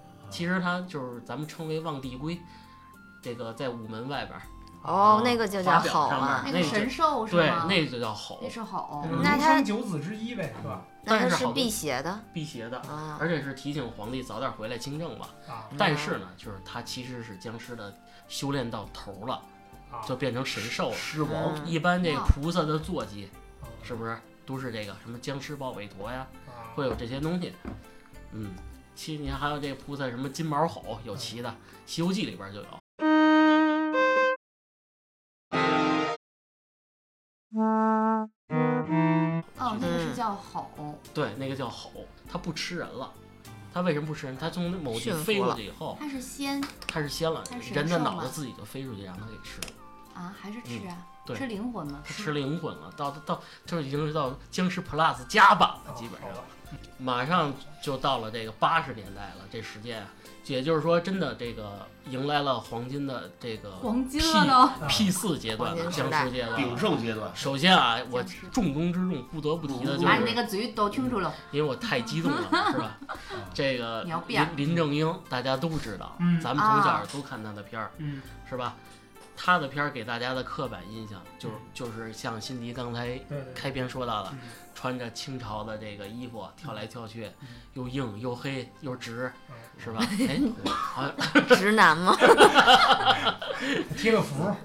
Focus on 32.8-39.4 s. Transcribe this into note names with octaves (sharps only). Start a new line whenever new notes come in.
D#4
C5
F2 C3 D#3 D#4 A4 A#4 F5 D#6
A3
D#3 B3
E3 D#4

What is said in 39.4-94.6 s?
哦，那个嗯是叫吼。对，那个叫吼，它不吃人了。它为什么不吃人？它从某地飞过去以后，它是仙它是仙了人的脑子自己就飞出去，让它给吃了。啊，还是吃啊？嗯对吃灵魂吗？他吃灵魂了，到到就是已经是到僵尸 Plus 加版了，基本上 马上就到了这个八十年代了，这时间啊，也就是说，真的这个迎来了黄金的这个黄金了都。P 四阶段了，黄金时代僵尸阶段鼎。盛阶段，首先啊，我重中之重不得不提的就把你那是，个嘴都清楚了。因为我太激动了，是吧？这个林林正英大家都知道，嗯咱们从小啊都看他的片儿，嗯是吧？他的片儿给大家的刻板印象就是就是像辛迪刚才开篇说到的，嗯穿着清朝的这个衣服跳来跳去嗯，又硬又黑又直，嗯是吧？哎，好像 直男吗？贴个符是吧？